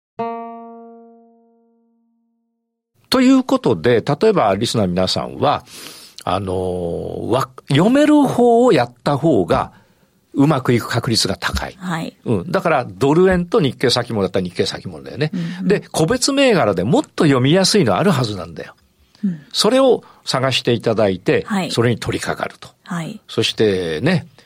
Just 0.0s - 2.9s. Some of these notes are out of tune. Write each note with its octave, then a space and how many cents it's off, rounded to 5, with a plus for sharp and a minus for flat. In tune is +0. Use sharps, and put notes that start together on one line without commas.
A#3 -15